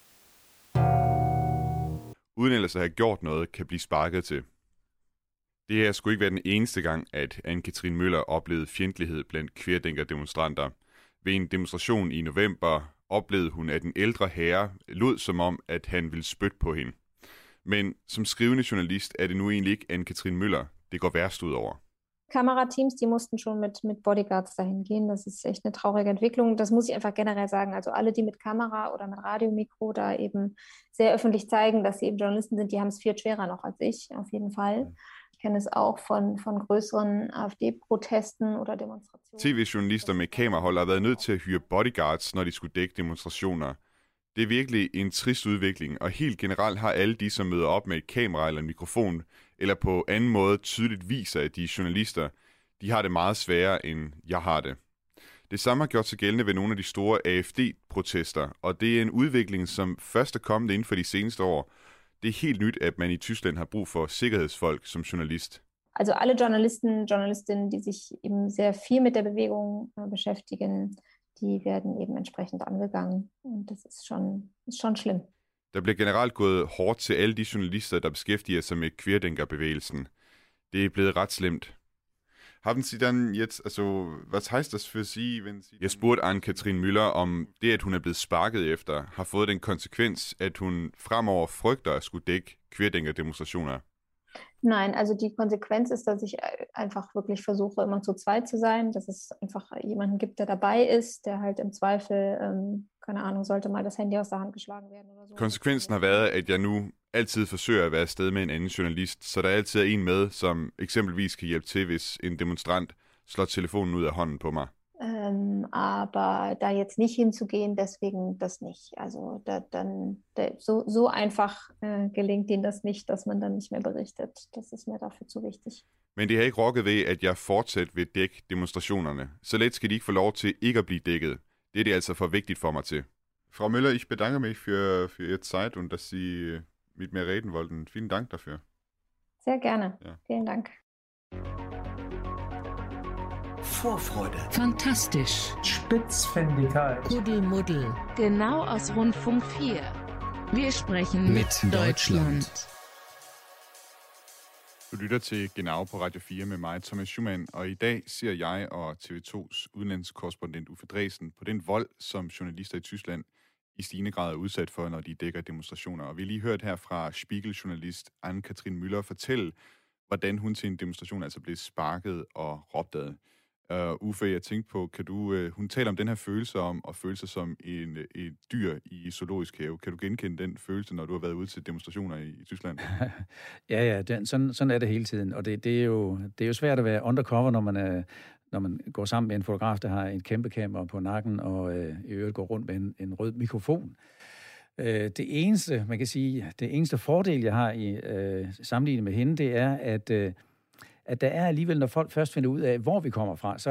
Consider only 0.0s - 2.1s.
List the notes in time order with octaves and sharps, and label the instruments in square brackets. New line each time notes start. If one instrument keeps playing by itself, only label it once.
[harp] D#1 F5 D#7 [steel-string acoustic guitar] D#2 [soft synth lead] B2 [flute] F#5